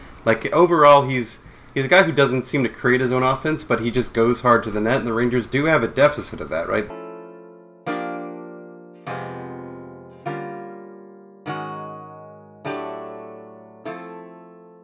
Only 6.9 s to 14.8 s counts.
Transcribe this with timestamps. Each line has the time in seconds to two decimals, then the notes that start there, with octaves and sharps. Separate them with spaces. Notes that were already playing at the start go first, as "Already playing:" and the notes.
Already playing: F3 A3 C#4 E4 A4
7.86 F3 A#3 D4 G4
9.06 F2 C3 F3 G#3 B3
10.26 D3 G3 A#3 C#4 F4
11.46 G#2 D#3 G#3 C#4 F#4
12.65 A2 F#3 A3 D4 G4
13.85 F3 A3 C4 E4 A4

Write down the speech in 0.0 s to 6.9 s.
Like overall, he's he's a guy who doesn't seem to create his own offense, but he just goes hard to the net, and the Rangers do have a deficit of that, right?